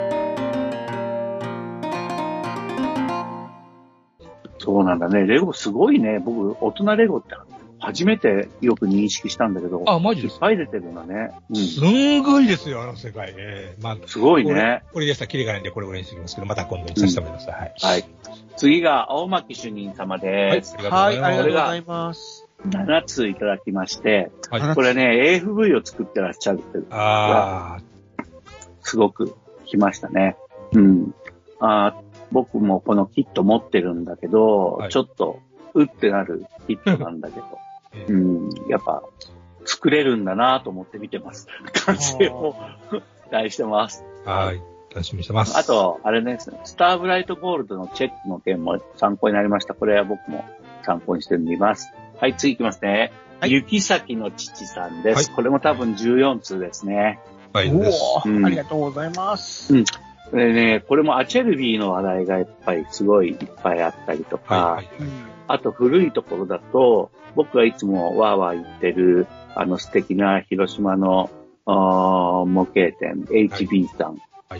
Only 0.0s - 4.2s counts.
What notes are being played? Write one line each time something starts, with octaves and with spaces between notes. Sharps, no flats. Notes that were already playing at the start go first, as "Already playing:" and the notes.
Already playing: A#2 G3
D#4
A#2 G3 C4
C4
A#3
A#2 G3
A#2 F3
D#4
A#2 F3 F4
F4
D#4
A#2 F3 F4
G4
F4
C4
D#4
A#2 F3 C4
F4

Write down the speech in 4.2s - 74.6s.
そうなんだね。レゴすごいね。僕、大人レゴって初めてよく認識したんだけど、あ、マジいですか？っぱい出てるんだね。うん。すんごいですよ、あの世界。えー、まあ、すごいね。これでしたらキリがないんでこれぐらいにしておきますけど、また今度にさせてもらいます。はい。はい。次が、青巻主任様です。はい、ありがとうございいます。7ついただきまして、はいこれね、AFV を作ってらっしゃるっていうあ すごく来ましたね。うん。あー僕もこのキット持ってるんだけど、はいちょっと、うってなるキットなんだけど、えうん、やっぱ、作れるんだなと思って見てます。完成を期待してます。あ、はい。楽しみにしてます。あ、と、あれね、スターブライトゴールドのチェックの件も参考になりました。これは僕も参考にしてみます。はい、次行きますね。はい雪崎の父さんです。はいこれも多分14通ですね。はい、おです。うんーありがとうございます。これね、これもアチェルビーの話題がやっぱりすごいいっぱいあったりとか、はい、はい。あと古いところだと、僕がいつもわーわー言ってる、あの素敵な広島の 模型店、HB さんはい。